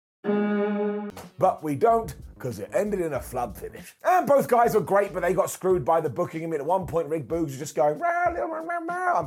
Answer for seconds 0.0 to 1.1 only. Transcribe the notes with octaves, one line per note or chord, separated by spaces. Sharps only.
G#3